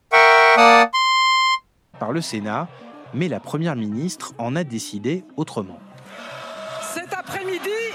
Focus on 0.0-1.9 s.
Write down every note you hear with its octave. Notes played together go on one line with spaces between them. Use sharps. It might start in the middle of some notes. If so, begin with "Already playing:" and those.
A#4 E5 F#5 G5 C#6
A#3 D5 F#5 A5 D#6
C6